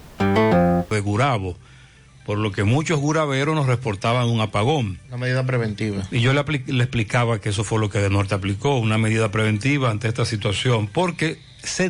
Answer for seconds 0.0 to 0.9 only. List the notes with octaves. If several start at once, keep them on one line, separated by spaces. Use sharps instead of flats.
G2 G3
A2 A3
F2 F3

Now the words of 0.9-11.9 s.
de Gurabo, por lo que muchos guraveros nos reportaban un apagón. Una medida preventiva. Y yo le, le explicaba que eso fue lo que de norte aplicó, una medida preventiva ante esta situación, porque se